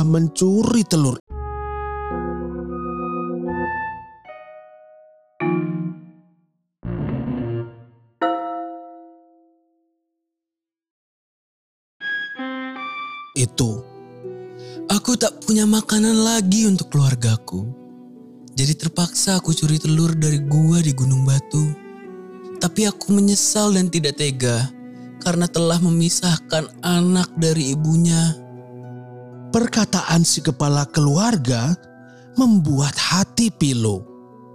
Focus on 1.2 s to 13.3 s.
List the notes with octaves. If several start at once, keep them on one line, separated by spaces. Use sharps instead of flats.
C#2 A#2 G#4
F3 B3
D#6
A#1 E2 A5
D#5 F#5
D#3 F3 A#3 D#4 F4
A#1
C#2 A2 D3
D2 C3 A3 A#3
D2 C#3 A#3 B3
A#2
E4 C5 F5 E6
G#6
C4
D6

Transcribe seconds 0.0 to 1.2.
mencuri telur